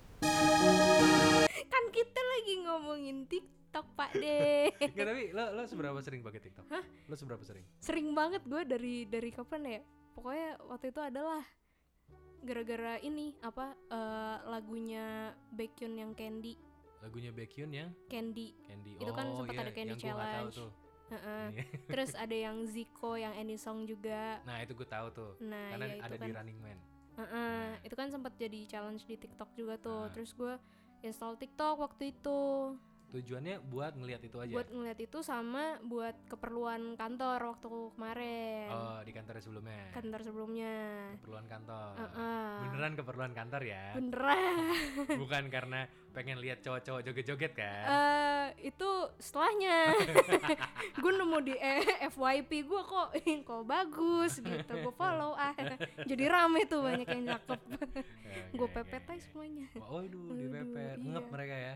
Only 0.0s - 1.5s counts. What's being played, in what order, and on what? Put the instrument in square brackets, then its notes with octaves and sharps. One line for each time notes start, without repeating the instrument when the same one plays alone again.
[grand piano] D#3 [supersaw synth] D#5 G#5
[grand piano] D#3
F#3
D#4
[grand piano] D#3 [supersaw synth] A#4 D#5
[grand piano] D#3